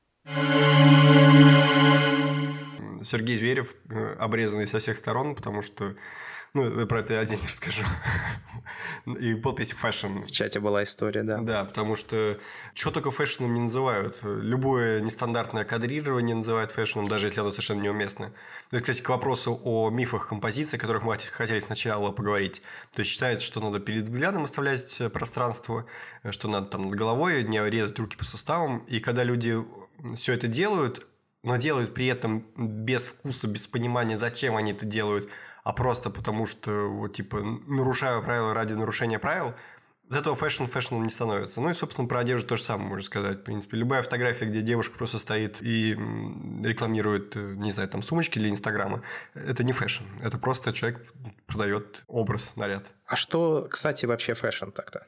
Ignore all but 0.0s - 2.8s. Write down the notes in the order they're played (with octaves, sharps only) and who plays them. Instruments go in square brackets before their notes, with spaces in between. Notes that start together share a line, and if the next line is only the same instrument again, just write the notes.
[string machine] D3 C#4 C6 F#6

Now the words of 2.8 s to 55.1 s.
Сергей Зверев э, обрезанный со всех сторон, потому что ну, про это я отдельно расскажу. И подпись fashion. В чате была история, да. Да, потому что что только фэшном не называют. Любое нестандартное кадрирование называют фэшном, даже если оно совершенно неуместно. Это, кстати, к вопросу о мифах композиции, о которых мы хотели сначала поговорить. То есть считается, что надо перед взглядом оставлять пространство, что надо там над головой не резать руки по суставам. И когда люди все это делают, но делают при этом без вкуса, без понимания, зачем они это делают, а просто потому что, вот, типа, нарушаю правила ради нарушения правил, от этого фэшн фэшном не становится. Ну и, собственно, про одежду то же самое можно сказать. В принципе, любая фотография, где девушка просто стоит и рекламирует, э, не знаю, там, сумочки для Инстаграма, это не фэшн. Это просто человек продает образ, наряд. А что, кстати, вообще фэшн так-то?